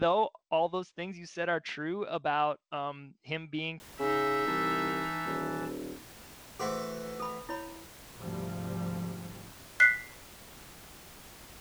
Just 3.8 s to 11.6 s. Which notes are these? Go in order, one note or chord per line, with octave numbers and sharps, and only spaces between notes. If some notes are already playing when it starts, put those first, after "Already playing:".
C#3 D#4 E5
C2 E3 A5
D#1
E3 A3 F#4 G#4 C5 C6
A4 B5
E4 C#5 B5
G#1 D2 C3 F3 G3
F#6 B6 C7